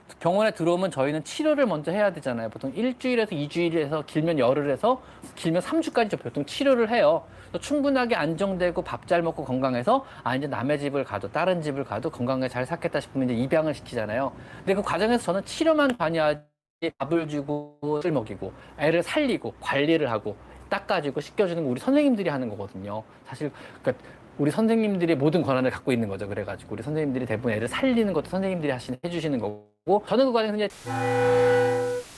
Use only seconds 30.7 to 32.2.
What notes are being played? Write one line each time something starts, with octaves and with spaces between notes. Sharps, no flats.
A#2 C4 B4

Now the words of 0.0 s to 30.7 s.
병원에 들어오면 저희는 치료를 먼저 해야 되잖아요. 보통 일주일에서 이주일에서 길면 열흘에서 길면 3주까지 보통 치료를 해요. 충분하게 안정되고 밥 잘 먹고 건강해서 아 이제 남의 집을 가도 다른 집을 가도 건강하게 잘 샀겠다 싶으면 이제 입양을 시키잖아요. 근데 그 과정에서 저는 치료만 관여하지 밥을 주고 술 먹이고 애를 살리고 관리를 하고 닦아주고 씻겨주는 거 우리 선생님들이 하는 거거든요. 사실 그러니까 우리 선생님들이 모든 권한을 갖고 있는 거죠. 그래가지고 우리 선생님들이 대부분 애를 살리는 것도 선생님들이 하시는 해주시는 거고 저는 그 과정에서 이제